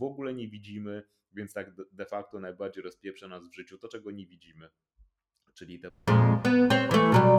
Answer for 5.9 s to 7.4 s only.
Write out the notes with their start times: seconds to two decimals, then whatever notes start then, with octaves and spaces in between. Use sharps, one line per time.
6.08 F2 A#2 G#3
6.45 B3
6.70 C4 C#5
6.91 E3 A3
7.12 B2 F#3 G3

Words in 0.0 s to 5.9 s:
w ogóle nie widzimy, więc tak de facto najbardziej rozpieprza nas w życiu to, czego nie widzimy. Czyli te